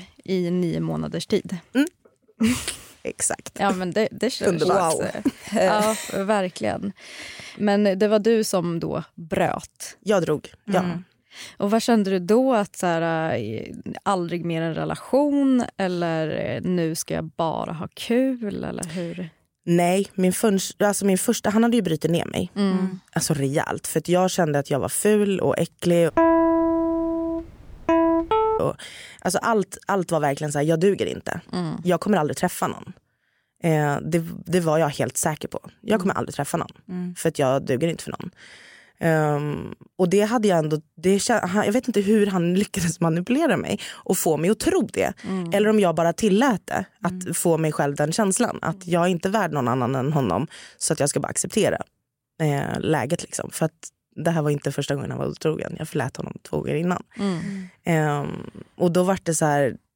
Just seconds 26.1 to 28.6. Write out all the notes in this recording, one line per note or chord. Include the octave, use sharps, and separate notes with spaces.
E4
E4
A4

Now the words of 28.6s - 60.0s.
Och, alltså allt, allt var verkligen så här, jag duger inte. Jag kommer aldrig träffa någon. Eh, det, det var jag helt säker på. Jag kommer aldrig träffa någon. För att jag duger inte för någon. Ehm, och det hade jag ändå, det, jag vet inte hur han lyckades manipulera mig och få mig att tro det. Eller om jag bara tillät det, att få mig själv den känslan. Att jag är inte värd någon annan än honom. Så att jag ska bara acceptera eh, läget. Liksom. För att det här var inte första gången han var otrogen. Jag förlät honom två gånger innan. Ehm, och då var det så här,